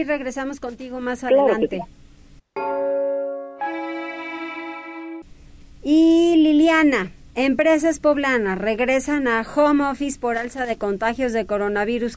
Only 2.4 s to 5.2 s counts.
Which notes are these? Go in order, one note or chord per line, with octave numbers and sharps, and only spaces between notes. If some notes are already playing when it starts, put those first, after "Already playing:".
C#4 G4 F5 A5
E4 G#5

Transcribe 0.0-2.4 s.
Regresamos contigo más adelante.